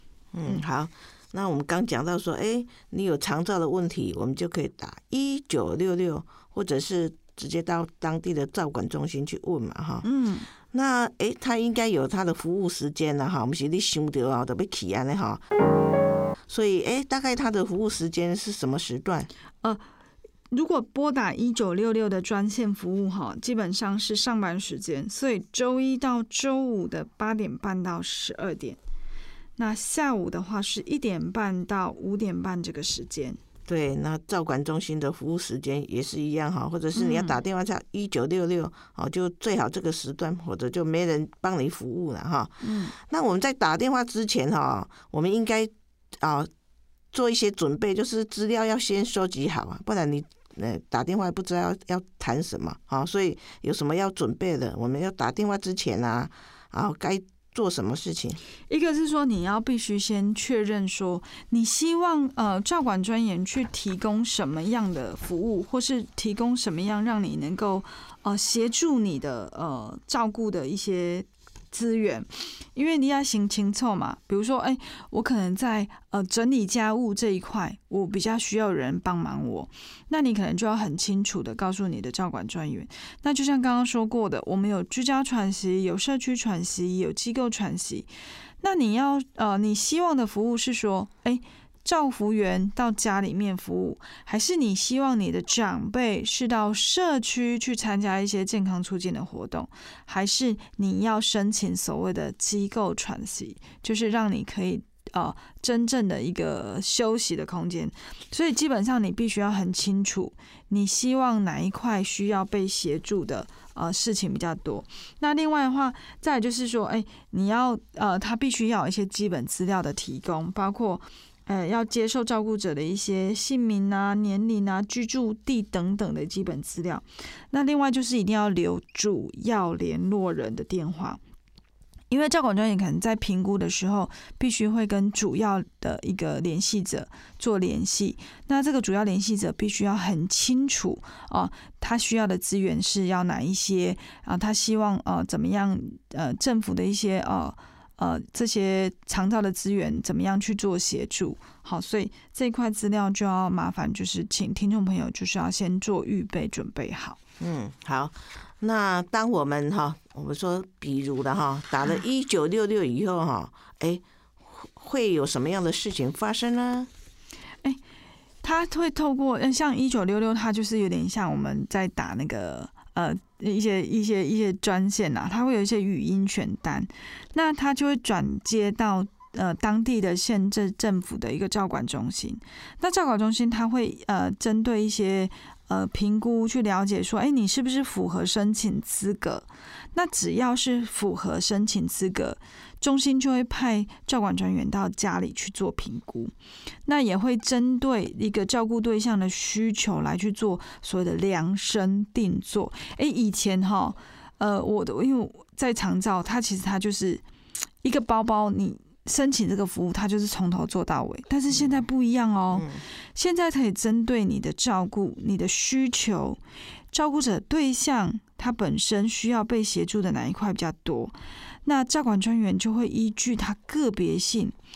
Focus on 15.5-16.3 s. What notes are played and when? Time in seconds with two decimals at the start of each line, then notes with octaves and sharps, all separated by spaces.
15.51 G#4
15.59 F#2 D#3 G#3 A#4
15.93 C#5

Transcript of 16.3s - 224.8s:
所以哎，大概他的服务时间是什么时段？呃如果拨打一九六六的专线服务哈，基本上是上班时间，所以周一到周五的八点半到十二点，那下午的话是一点半到五点半这个时间。对，那照管中心的服务时间也是一样哈，或者是你要打电话叫一九六六哦，就最好这个时段，或者就没人帮你服务了哈。嗯，那我们在打电话之前哈，我们应该啊做一些准备，就是资料要先收集好啊，不然你呃打电话不知道要要谈什么啊，所以有什么要准备的，我们要打电话之前啊，啊该。做什么事情？一个是说你要必须先确认说你希望呃照管专员去提供什么样的服务，或是提供什么样让你能够呃协助你的呃照顾的一些。资源，因为你要行清凑嘛。比如说，哎，我可能在呃整理家务这一块，我比较需要人帮忙我，那你可能就要很清楚的告诉你的照管专员。那就像刚刚说过的，我们有居家喘息，有社区喘息，有机构喘息。那你要呃，你希望的服务是说，哎。照服员到家里面服务，还是你希望你的长辈是到社区去参加一些健康促进的活动，还是你要申请所谓的机构喘息，就是让你可以呃真正的一个休息的空间。所以基本上你必须要很清楚，你希望哪一块需要被协助的呃事情比较多。那另外的话，再就是说，哎，你要呃，他必须要一些基本资料的提供，包括。呃，要接受照顾者的一些姓名啊、年龄啊、居住地等等的基本资料。那另外就是一定要留主要联络人的电话，因为照管专员可能在评估的时候，必须会跟主要的一个联系者做联系。那这个主要联系者必须要很清楚啊，他需要的资源是要哪一些啊？他希望呃怎么样？呃，政府的一些呃。呃，这些长照的资源怎么样去做协助？好，所以这一块资料就要麻烦，就是请听众朋友就是要先做预备准备好。嗯，好。那当我们哈，我们说比如的哈，打了一九六六以后哈，哎，会有什么样的事情发生呢？哎，他会透过像一九六六，它就是有点像我们在打那个。呃，一些一些一些专线啊，它会有一些语音选单，那他就会转接到呃当地的县政政府的一个照管中心。那照管中心他会呃针对一些呃评估去了解说，哎，你是不是符合申请资格？那只要是符合申请资格。中心就会派照管专员到家里去做评估，那也会针对一个照顾对象的需求来去做所谓的量身定做。诶，以前哈，呃，我的因为在长照，它其实它就是一个包包，你申请这个服务，它就是从头做到尾。但是现在不一样哦，现在可以针对你的照顾、你的需求、照顾者对象，他本身需要被协助的哪一块比较多。那照管专员就会依据他个别性